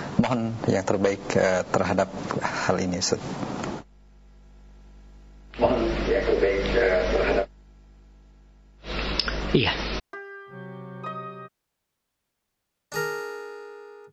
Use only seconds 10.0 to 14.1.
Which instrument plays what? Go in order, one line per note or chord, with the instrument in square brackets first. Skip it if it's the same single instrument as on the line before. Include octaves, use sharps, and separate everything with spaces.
[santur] G4
[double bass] C3 F#3
[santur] D#5 D#6
[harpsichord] D4 G#4 A#4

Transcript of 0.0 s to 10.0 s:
Mohon yang terbaik uh, terhadap hal ini Ustaz. Mohon yang terbaik uh, terhadap Iya,